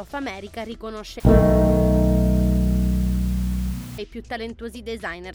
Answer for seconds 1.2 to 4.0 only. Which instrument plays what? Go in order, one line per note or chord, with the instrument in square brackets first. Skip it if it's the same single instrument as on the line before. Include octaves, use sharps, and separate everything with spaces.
[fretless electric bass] B1 D#3 A3